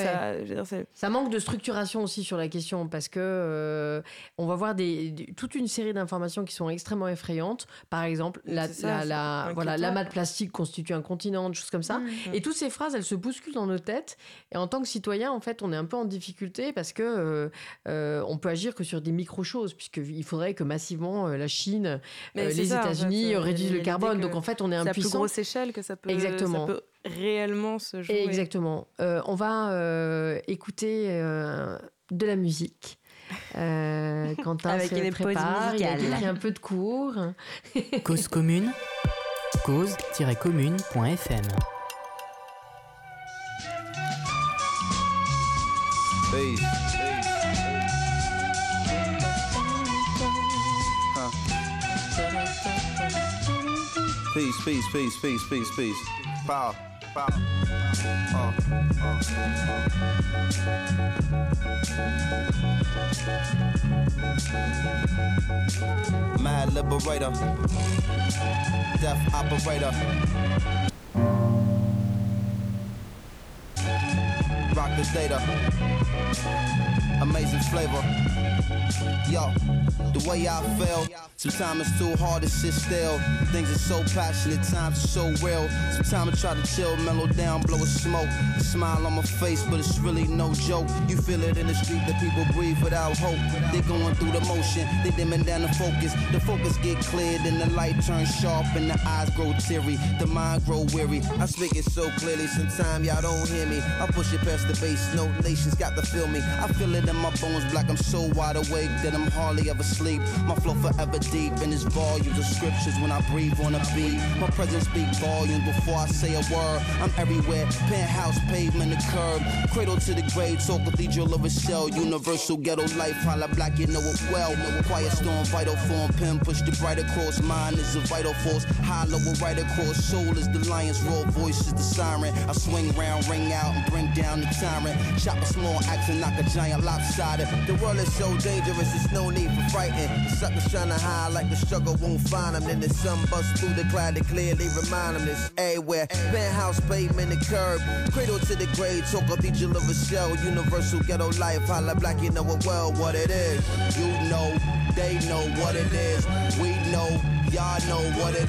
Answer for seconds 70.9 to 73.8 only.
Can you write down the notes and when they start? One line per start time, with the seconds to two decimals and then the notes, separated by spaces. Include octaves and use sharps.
71.15 G2 A#2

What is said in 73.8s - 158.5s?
rock this data, amazing flavor. Yo, the way I feel. Sometimes it's too hard to sit still. Things are so passionate, times are so real. Sometimes I try to chill, mellow down, blow a smoke. A smile on my face, but it's really no joke. You feel it in the street that people breathe without hope. They going through the motion, they dimming down the focus. The focus get cleared and the light turns sharp and the eyes grow teary. The mind grow weary. I speak it so clearly, sometimes y'all don't hear me. I push it past the base, no nations got to feel me. I feel it in my bones, black. I'm so wide awake that I'm hardly ever sleep. My flow forever deep in this volumes of scriptures when I breathe on a beat. My presence speak volumes before I say a word. I'm everywhere, penthouse, pavement, the curb. Cradle to the grave, talk cathedral of a shell. Universal ghetto life, holla black, you know it well. Quiet storm, vital form, pen push the bright across. Mind is a vital force, hollow right across. Soul is the lion's roar, voice is the siren. I swing round, ring out, and bring down the tyrant. Chop a small axe and knock a giant lopsided. The world is so dangerous, there's no need for frightened. The suckers trying to hide like the struggle won't find them. Then the sun bust through the cloud to clearly remind them this everywhere. Penthouse, pavement, the curb. Cradle to the grave, talk cathedral of a shell. Universal ghetto life, holla black, you know it well what it is. You know, they know what it is. We know, y'all know what it